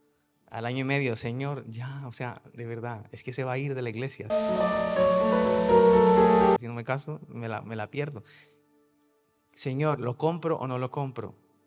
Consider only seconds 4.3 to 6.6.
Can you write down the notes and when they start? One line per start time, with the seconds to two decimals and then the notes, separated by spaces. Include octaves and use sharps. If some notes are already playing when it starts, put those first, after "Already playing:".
Already playing: A3 D#5
4.48 F#3
4.56 D#5
4.60 D5
4.72 F#3
4.96 F#3 C#5
5.21 A3
5.32 B4
5.44 F#3
5.68 F#3 A#4
5.93 F#3 A4
6.16 A3 G#4
6.41 G4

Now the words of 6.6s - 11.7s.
Si no me caso, me la, me la pierdo. Señor, ¿lo compro o no lo compro?